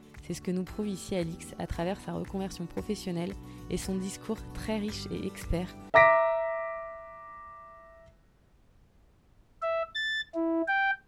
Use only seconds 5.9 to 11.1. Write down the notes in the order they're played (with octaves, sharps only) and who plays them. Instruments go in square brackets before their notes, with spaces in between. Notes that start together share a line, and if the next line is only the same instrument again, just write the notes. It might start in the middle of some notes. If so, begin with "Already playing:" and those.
[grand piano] E5 A#5 D6 A#6 B6 D7
[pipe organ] E5
A6
E4
G5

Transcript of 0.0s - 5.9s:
c'est ce que nous prouve ici Alix à travers sa reconversion professionnelle et son discours très riche et expert